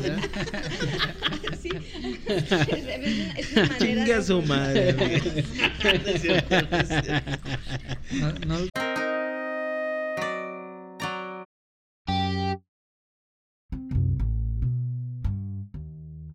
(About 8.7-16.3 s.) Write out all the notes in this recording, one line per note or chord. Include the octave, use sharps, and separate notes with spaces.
C4 A#4 D#5
D#4 A#4
F#3 D5
F#3 D5 A#5
F#2 G4
C4
C2 F#2
A1
B2
G2
D#2